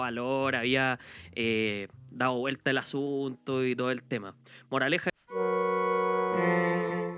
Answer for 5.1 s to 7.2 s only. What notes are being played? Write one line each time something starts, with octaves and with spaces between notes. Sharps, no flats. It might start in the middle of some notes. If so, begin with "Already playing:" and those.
F#3 A#4 B4 C#6
F3 A4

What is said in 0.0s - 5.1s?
valor, había eh, dado vuelta el asunto y todo el tema. Moraleja